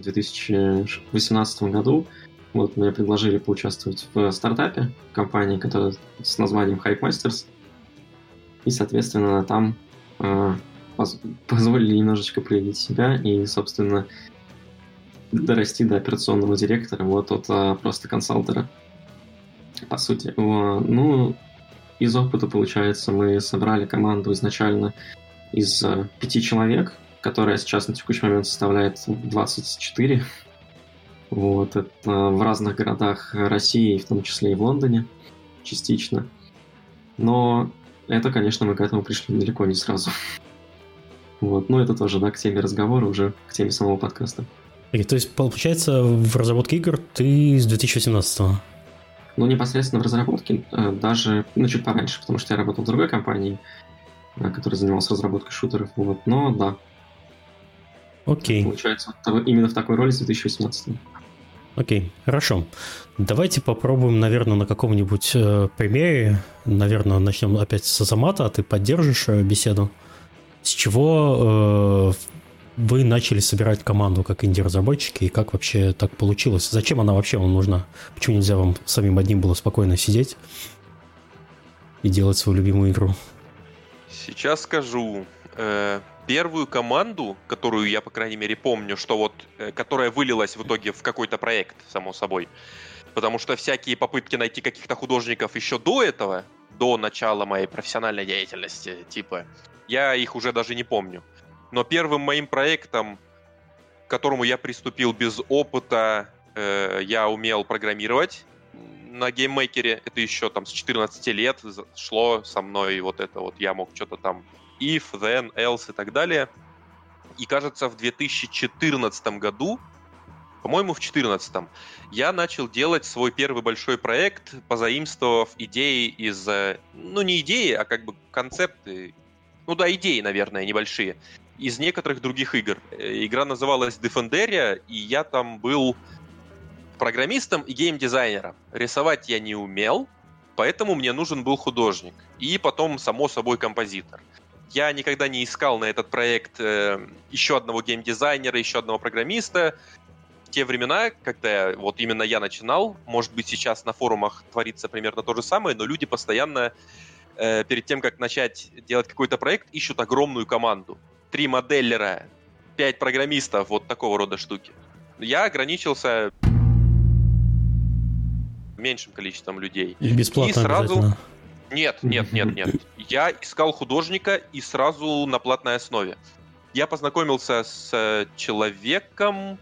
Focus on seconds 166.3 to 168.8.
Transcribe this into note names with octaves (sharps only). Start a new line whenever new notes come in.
A#1 E2